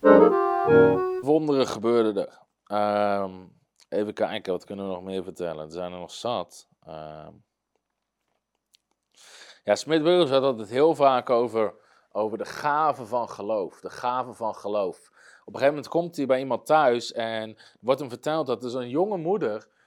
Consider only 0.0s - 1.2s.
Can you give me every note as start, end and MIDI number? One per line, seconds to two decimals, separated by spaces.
0.05 0.17 42
0.05 0.17 56
0.05 0.17 62
0.05 0.17 69
0.05 0.17 72
0.05 0.17 82
0.18 0.27 54
0.18 0.27 58
0.18 0.27 63
0.18 0.27 68
0.18 0.27 69
0.30 0.67 65
0.30 0.67 67
0.67 0.94 42
0.67 0.94 46
0.67 0.94 51
0.67 0.94 70
0.67 0.94 80
0.94 1.18 66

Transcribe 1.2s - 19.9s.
wonderen gebeurden er. Um, even kijken, wat kunnen we nog meer vertellen? Er zijn er nog zat. Um, ja, Smit Burgers had het heel vaak over, over de gave van geloof. De gave van geloof. Op een gegeven moment komt hij bij iemand thuis en wordt hem verteld dat er een jonge moeder,